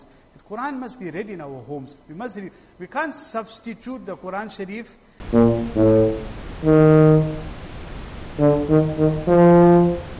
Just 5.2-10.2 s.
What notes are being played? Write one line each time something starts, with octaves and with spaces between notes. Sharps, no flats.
A#2
A2
D#3
D3
D#3
D#3
F3